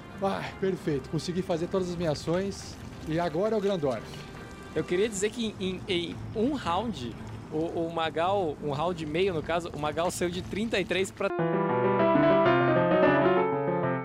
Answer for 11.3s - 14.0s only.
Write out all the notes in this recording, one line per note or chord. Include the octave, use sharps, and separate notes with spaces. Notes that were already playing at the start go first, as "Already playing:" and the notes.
Already playing: F4
E3
G3
B2
G3
G3 E4
D3
E4
G3
C3 F4
C3
D#4
F3
F#3 D#4
C#3 D4
E4
F#3 F4
C#3 A4
C#3
F3
C3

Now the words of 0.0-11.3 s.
Ai, perfeito. Consegui fazer todas as minhas ações. E agora é o Grandorf. Eu queria dizer que em, em um round, O, o Magal, um round e meio no caso, o Magal saiu de 33 pra